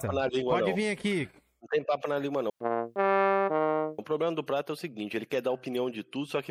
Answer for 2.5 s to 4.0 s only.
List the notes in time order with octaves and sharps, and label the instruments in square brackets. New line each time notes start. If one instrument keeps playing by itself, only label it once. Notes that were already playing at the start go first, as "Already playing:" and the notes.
[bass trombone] A#2
G3
D#3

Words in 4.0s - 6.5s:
O problema do Prata é o seguinte: ele quer dar opinião de tudo, só que